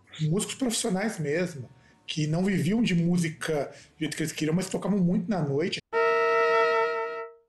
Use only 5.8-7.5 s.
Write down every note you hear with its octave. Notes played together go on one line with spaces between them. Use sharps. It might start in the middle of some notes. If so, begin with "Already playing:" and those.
A#4 E5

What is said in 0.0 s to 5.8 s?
músicos profissionais mesmo, que não viviam de música do jeito que eles queriam, mas tocavam muito na noite.